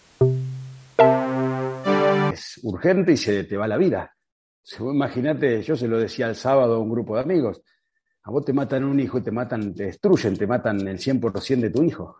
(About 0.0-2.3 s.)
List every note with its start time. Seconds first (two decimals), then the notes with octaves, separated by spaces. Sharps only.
0.21 C3
0.99 C3 A#4 E5 A5
1.83 D3 G3 D5